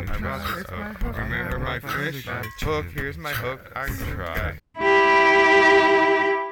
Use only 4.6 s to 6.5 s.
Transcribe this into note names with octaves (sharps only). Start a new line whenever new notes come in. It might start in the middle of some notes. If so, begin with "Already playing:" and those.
E4 G4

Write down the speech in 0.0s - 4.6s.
I brought this hook. Remember my fish? Hook. Here's my hook. I try.